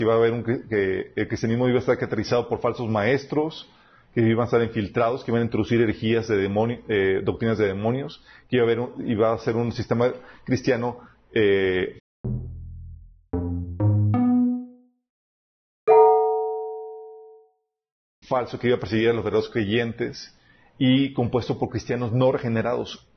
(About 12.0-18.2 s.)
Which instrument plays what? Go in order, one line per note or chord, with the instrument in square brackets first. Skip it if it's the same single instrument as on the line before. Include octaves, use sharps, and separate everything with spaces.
[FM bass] E1
F2
G#2
B3
[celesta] A4 E5 F#5 A#5